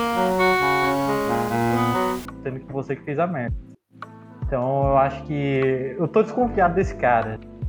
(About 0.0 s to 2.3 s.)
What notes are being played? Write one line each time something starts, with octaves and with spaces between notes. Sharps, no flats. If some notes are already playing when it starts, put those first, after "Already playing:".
Already playing: A#3
F#3
F#4
C#3
C#4
G#3
A#2
A#2
B3
F#3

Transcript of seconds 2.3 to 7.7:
Sendo que você que fez a merda. Então eu acho que. Eu tô desconfiado desse cara.